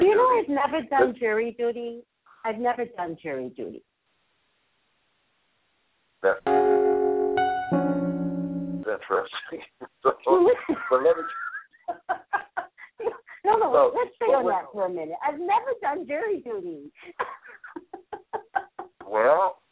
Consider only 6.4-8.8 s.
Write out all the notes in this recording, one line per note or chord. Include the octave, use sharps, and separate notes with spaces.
C#4 F#4 G#4 F5 F#5
F#5
F3 C#4 D4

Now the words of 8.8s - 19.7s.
interesting. so, but let me. no, no, So, let's stay on that for a minute. I've never done jury duty. Well,